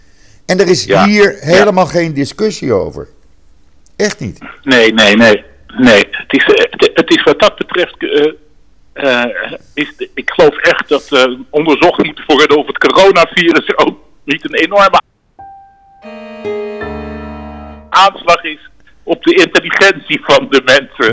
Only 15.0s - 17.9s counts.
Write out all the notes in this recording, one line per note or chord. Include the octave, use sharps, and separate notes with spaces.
G5
A3 A#3 D#5
G#4
D2 E6 A6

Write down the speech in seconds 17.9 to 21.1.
aanslag is op de intelligentie van de mensen.